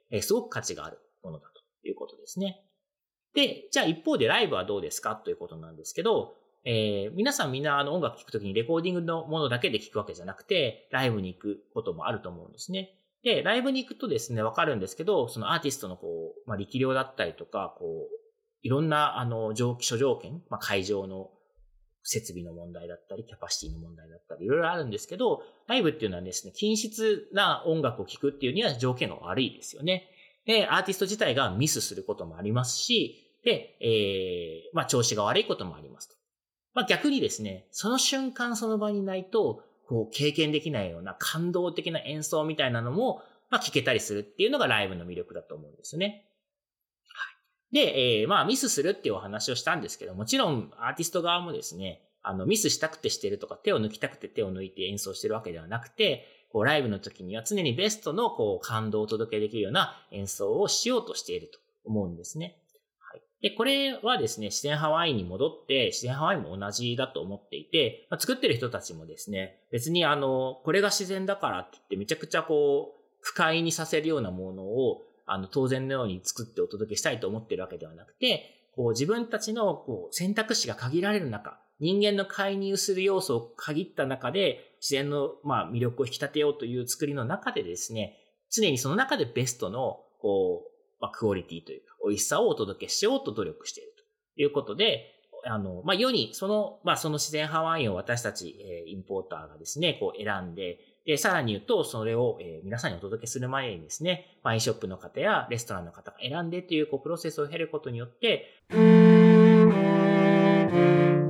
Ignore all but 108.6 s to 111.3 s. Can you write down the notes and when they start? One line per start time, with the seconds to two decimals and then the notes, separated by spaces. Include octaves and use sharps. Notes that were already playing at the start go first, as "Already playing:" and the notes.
108.73 F3 A3
109.73 E3 G3
110.72 D3 F3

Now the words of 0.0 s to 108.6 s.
すごく価値があるものだということですね。で、じゃあ一方でライブはどうですかということなんですけど、えー、皆さんみんなあの音楽聴くときにレコーディングのものだけで聴くわけじゃなくて、ライブに行くこともあると思うんですね。で、ライブに行くとですね、わかるんですけど、そのアーティストのこう、まあ、力量だったりとか、こう、いろんな、あの、条諸条件、まあ、会場の設備の問題だったり、キャパシティの問題だったり、いろいろあるんですけど、ライブっていうのはですね、均質な音楽を聴くっていうには条件が悪いですよね。で、アーティスト自体がミスすることもありますし、で、えー、まあ、調子が悪いこともありますと。まあ、逆にですね、その瞬間その場にないと、こう経験できないような感動的な演奏みたいなのも、まあ聞けたりするっていうのがライブの魅力だと思うんですね。はい。で、えー、まあミスするっていうお話をしたんですけど、もちろんアーティスト側もですね、あのミスしたくてしてるとか手を抜きたくて手を抜いて演奏してるわけではなくて、こうライブの時には常にベストのこう感動をお届けできるような演奏をしようとしていると思うんですね。で、これはですね、自然ハワイに戻って、自然ハワイも同じだと思っていて、まあ、作ってる人たちもですね、別にあの、これが自然だからって言ってめちゃくちゃこう、不快にさせるようなものを、あの、当然のように作ってお届けしたいと思ってるわけではなくて、こう、自分たちのこう選択肢が限られる中、人間の介入する要素を限った中で、自然の、まあ、魅力を引き立てようという作りの中でですね、常にその中でベストの、こう、まあ、クオリティというか、美味しさをお届けしようと努力しているということで、あの、まあ、世に、その、まあ、その自然ハワインを私たち、えー、インポーターがですね、こう選んで、で、さらに言うと、それを、えー、皆さんにお届けする前にですね、ワインショップの方やレストランの方が選んでという、こう、プロセスを経ることによって、